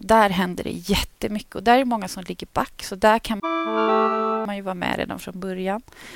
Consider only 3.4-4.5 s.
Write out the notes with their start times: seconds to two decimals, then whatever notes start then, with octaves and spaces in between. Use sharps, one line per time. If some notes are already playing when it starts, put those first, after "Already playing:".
3.43 E4 D6
3.66 A3
3.77 F6
3.88 G4 E6
4.11 A3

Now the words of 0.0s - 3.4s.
Där händer det jättemycket och där är det många som ligger back så där kan